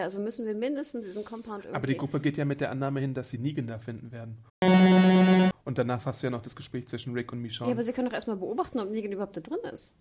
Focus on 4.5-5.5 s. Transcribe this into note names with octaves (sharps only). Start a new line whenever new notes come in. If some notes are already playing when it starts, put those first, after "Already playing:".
F#3